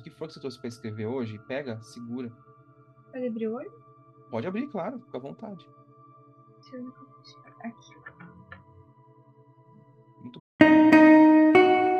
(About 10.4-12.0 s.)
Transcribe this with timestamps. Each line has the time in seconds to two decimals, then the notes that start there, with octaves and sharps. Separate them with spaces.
10.61 D#4
10.93 D#4
11.55 F#4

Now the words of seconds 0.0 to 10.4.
que for que você trouxe para escrever hoje, pega, segura. Pode abrir o olho? Pode abrir, claro, fica à vontade. Deixa eu. Aqui. Muito